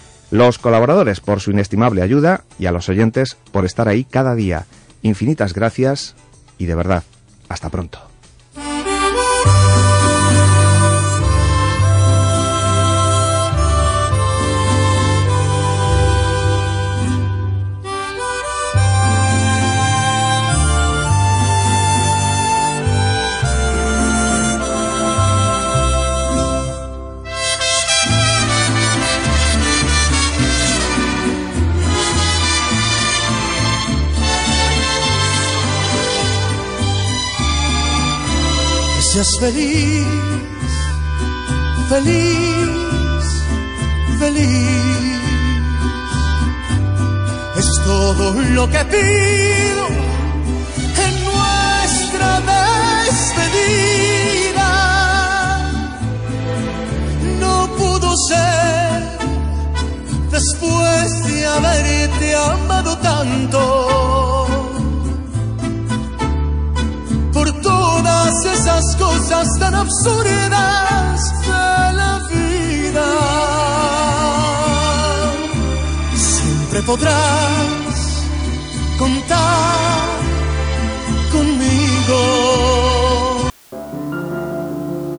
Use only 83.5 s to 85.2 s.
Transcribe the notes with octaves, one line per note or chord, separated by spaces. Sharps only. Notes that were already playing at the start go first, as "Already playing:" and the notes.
D2
D3
F3 F6
D2
D2
D3
F3